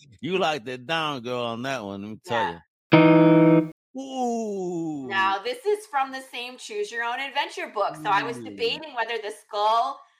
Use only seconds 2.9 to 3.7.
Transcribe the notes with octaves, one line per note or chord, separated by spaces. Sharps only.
E3 D#4